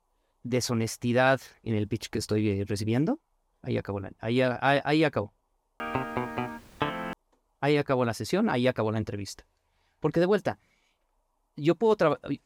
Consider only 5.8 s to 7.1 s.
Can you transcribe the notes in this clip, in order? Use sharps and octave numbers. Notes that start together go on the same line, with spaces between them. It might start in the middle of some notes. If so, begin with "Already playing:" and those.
Already playing: A#3 D#4 G4 A#4
C3
B2
B2
D3 F3 A3 C4 E4 A4